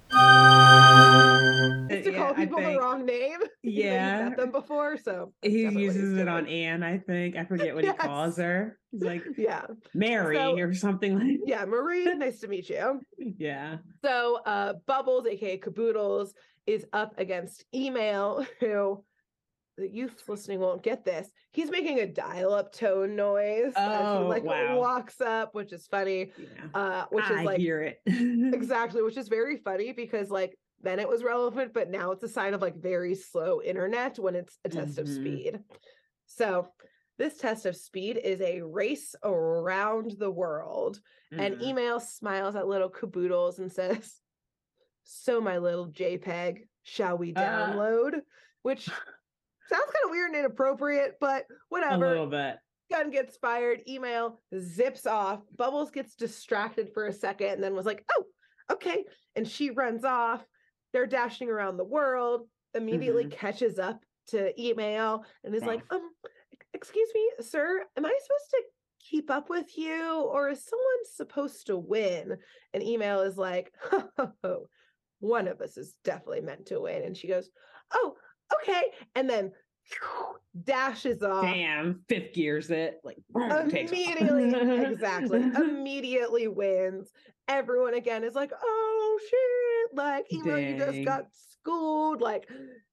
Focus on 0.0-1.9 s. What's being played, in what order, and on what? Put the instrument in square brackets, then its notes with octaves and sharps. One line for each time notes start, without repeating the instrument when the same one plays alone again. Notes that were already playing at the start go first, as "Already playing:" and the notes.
[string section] C3 G6 [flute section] G5 D#6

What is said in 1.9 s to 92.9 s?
is to yeah, call people the wrong name. even though you've Yeah. met them before. So He uses it on. Anne, I think. I forget what Yes. he calls her. He's like Yeah. Mary So- or something like Yeah. Marie, nice to meet you. Yeah. So uh Bubbles, aka Caboodles, is up against Email, who the youth listening won't get this. He's making a dial-up tone noise as Oh, he like wow. walks up, which is funny. Yeah. Uh, which I is like hear it. exactly, which is very funny because like then it was relevant, but now it's a sign of like very slow internet when it's a test of Mhm. speed. So this test of speed is a race around the world. And Mm. email smiles at little caboodles and says, So my little JPEG, shall we Uh. download? Which sounds kind of weird and inappropriate, but whatever. a little bit. gun gets fired, email zips off. Bubbles gets distracted for a second and then was like, oh, okay. And she runs off. They're dashing around the world, immediately catches up to email and is Wow. like, um, excuse me, sir, am I supposed to keep up with you or is someone supposed to win? And email is like, oh, one of us is definitely meant to win. And she goes, oh, okay. And then dashes off. Damn, fifth gears it. Like immediately exactly. Immediately wins. Everyone again is like oh shit. Like email you just got schooled like